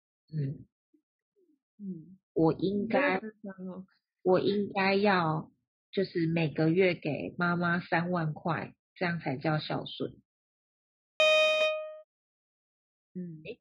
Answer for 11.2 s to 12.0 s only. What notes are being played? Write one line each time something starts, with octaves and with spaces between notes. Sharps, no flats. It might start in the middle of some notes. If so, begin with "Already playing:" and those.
Already playing: D#5